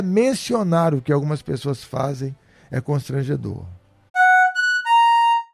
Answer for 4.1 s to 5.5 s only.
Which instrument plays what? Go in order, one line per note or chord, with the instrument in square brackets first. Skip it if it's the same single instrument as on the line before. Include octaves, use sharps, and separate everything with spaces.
[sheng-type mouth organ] F#5
F#6
A#5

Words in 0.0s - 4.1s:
mencionar o que algumas pessoas fazem é constrangedor.